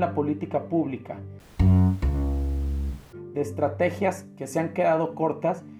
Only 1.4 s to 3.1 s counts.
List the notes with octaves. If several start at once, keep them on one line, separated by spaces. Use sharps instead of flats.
F#2
C#2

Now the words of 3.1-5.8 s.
de estrategias que se han quedado cortas